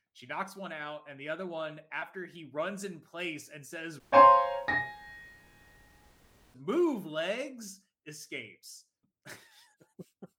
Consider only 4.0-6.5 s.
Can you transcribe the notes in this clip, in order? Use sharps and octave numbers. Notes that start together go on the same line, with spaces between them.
C5 C#5 F5 G#5 A#5 C6
G#5 A#6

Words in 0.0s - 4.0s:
She knocks one out, and the other one, after he runs in place and says,